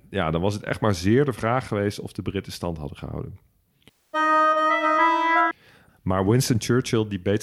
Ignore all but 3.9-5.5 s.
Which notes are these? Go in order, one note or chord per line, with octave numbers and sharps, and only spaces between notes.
D#4 D#5
D#5
E5
D#4 D#5
E4 E5
F5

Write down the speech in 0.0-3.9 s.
ja, dan was het echt maar zeer de vraag geweest of de Britten stand hadden gehouden.